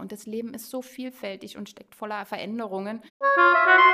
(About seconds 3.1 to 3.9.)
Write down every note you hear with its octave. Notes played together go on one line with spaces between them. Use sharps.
C#5
F4
E5
F#4
C6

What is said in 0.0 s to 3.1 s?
Und das Leben ist so vielfältig und steckt voller Veränderungen.